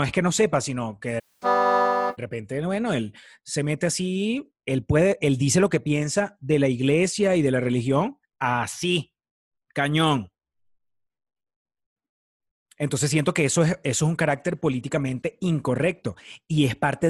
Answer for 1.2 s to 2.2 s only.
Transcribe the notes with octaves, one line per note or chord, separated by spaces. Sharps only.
G3 B3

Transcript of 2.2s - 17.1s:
repente, bueno, él se mete así, él puede, él dice lo que piensa de la iglesia y de la religión así, cañón. Entonces siento que eso es, eso es un carácter políticamente incorrecto y es parte